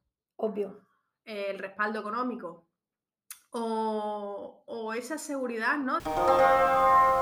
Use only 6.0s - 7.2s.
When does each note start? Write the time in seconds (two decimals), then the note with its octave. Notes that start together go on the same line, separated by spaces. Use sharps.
6.05 D#3
6.16 F3
6.28 C4
6.39 F3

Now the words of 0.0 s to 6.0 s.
Obvio. eh, el respaldo económico, o, o esa seguridad, ¿no?